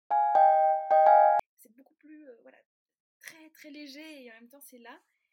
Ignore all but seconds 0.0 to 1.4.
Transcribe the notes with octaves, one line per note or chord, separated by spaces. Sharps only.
F5 G#5
D#5 G5
D#5 G5
F5 G#5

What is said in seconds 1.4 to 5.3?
beaucoup plus euh, voilà, très très léger et en même temps, c'est là.